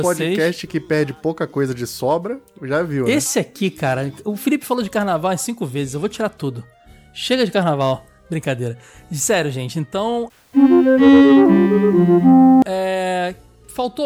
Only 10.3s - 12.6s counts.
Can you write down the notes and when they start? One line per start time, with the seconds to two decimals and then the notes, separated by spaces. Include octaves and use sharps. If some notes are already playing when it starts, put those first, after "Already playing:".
10.55 C4 C#4
10.70 F4
10.85 C5
11.00 C#4 A#4
11.12 A#4
11.24 G#4
11.35 G4
11.46 G3 E4
11.57 F4
11.69 G#4
11.81 G#4
11.92 F3 F4
12.07 F4
12.23 C4